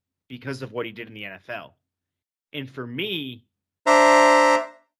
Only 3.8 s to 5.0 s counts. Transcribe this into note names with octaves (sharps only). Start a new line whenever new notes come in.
D4 C5 E5 A#5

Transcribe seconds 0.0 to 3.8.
because of what he did in the NFL? And for me,